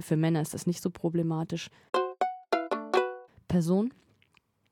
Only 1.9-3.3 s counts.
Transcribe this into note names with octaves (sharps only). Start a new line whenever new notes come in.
F#4 C5
F#5
E4 B4 F5
A3 D4
F#4 G4 B4